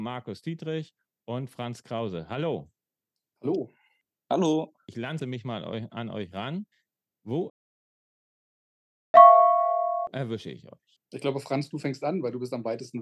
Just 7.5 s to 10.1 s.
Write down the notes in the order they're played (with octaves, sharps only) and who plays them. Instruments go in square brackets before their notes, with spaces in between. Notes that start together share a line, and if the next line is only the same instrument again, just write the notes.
[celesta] E5 F5 C#6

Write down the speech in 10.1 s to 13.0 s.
erwische ich euch? Ich glaube, Franz, du fängst an, weil du bist am weitesten